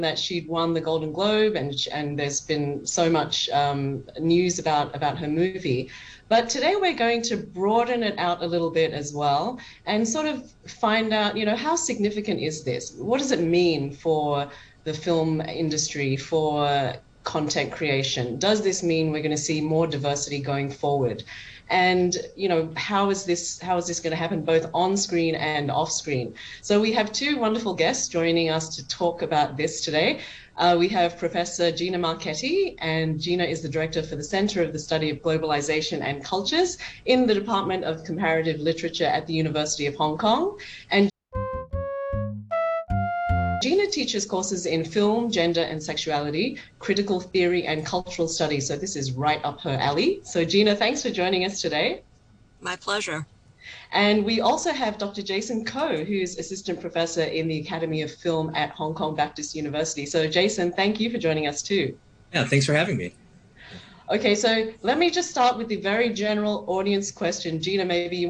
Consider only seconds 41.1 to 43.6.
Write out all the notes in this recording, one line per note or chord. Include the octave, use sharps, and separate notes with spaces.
G2 C5
E2
F2 C#5
G#2
E5
G2 F5
F2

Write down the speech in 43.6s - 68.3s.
Gina teaches courses in film, gender and sexuality, critical theory, and cultural studies. So this is right up her alley. So, Gina, thanks for joining us today. My pleasure. And we also have Dr. Jason Koh, who's assistant professor in the Academy of Film at Hong Kong Baptist University. So, Jason, thank you for joining us too. Yeah, thanks for having me. Okay, so let me just start with the very general audience question. Gina, maybe you